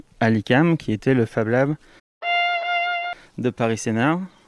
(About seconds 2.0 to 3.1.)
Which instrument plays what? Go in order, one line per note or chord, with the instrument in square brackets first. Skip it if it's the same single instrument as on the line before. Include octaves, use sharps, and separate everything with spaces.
[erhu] F5
F5